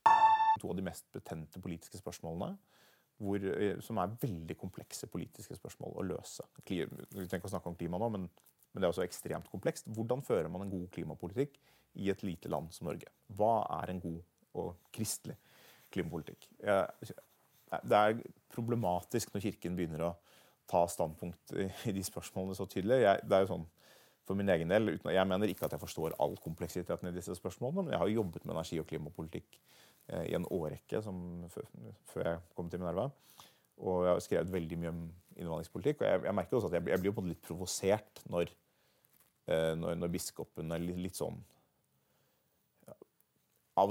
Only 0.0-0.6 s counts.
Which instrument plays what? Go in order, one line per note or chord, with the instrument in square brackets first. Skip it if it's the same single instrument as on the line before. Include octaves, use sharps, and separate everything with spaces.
[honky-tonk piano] A5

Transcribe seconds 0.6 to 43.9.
om to av de mest betente politiske spørsmålene. Hvor, uh, som er veldig komplekse politiske spørsmål å løse. Vi ikke å snakke om klima nå, men, men det er også ekstremt komplekst. Hvordan fører man en god klimapolitikk i et lite land som Norge? Hva er en god og kristelig klimapolitikk? Det er problematisk når Kirken begynner å ta standpunkt i de spørsmålene så tydelig. Jeg, det er jo sånn for min egen del, uten, Jeg mener ikke at jeg forstår all kompleksiteten i disse spørsmålene, men jeg har jobbet med energi- og klimapolitikk eh, i en årrekke som, før jeg kom til Minerva. Og jeg har skrevet veldig mye om innvandringspolitikk. Og jeg, jeg merker også at jeg, jeg blir på litt provosert når, eh, når, når biskopen er litt, litt sånn Av